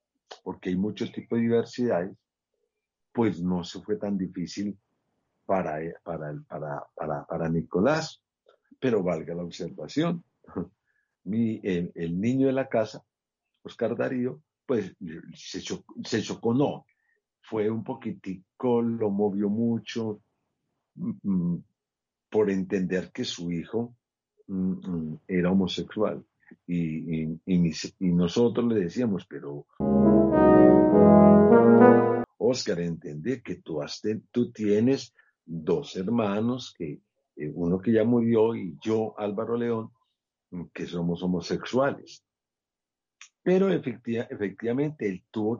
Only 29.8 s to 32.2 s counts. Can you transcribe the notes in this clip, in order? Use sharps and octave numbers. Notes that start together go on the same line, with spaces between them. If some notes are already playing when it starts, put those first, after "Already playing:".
Already playing: D#2 C#3 G#3
E4
C#2 B2 F#3 D#4
F#2 E3 G#3
A#2 G#3 A#3
B3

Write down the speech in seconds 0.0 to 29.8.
porque hay muchos tipos de diversidades, pues no se fue tan difícil para, para, para, para Nicolás, pero valga la observación. Mi, el, niño de la casa, Oscar Darío, pues se chocó, no, fue un poquitico, lo movió mucho mm, mm, por entender que su hijo mm, era homosexual. Y, nosotros le decíamos, pero